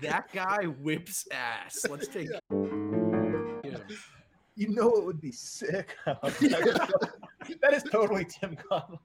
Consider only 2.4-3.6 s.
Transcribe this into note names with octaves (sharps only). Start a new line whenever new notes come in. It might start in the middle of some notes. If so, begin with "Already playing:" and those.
G2 A3
G#2
A2 F3
G#1
A#3